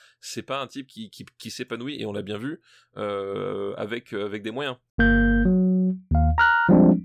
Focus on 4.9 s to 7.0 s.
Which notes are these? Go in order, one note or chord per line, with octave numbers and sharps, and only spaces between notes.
G1 A#3 G6
F#3
D#2 F5
A#5 F6 F#6
F3 G3 G#3 C4 D4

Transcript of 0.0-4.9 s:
c'est pas un type qui qui, qui s'épanouit et on l'a bien vu euh, avec avec des moyens.